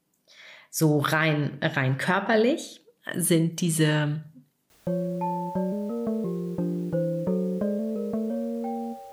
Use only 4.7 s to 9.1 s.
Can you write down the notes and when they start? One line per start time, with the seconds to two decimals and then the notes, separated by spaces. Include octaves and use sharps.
4.87 F3 C#5
5.21 A5
5.55 F#3 D5
5.72 G#3
5.89 A#3 A#4
6.07 A3
6.24 F3 G4
6.58 F3 D4
6.93 E3 C5
7.27 F#3 A4
7.61 G#3 D5
7.79 A3
7.95 G#3 A#4
8.13 A3
8.30 A#3 C#5
8.64 G5